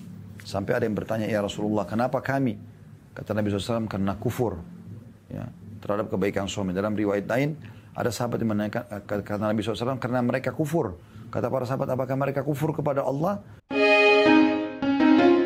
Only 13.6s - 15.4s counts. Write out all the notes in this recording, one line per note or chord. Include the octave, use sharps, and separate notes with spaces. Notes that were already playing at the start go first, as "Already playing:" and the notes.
C#4 G#4 D#5 G#5
C#4
C4 D#4
C#4
C4 D#4
C#4 F4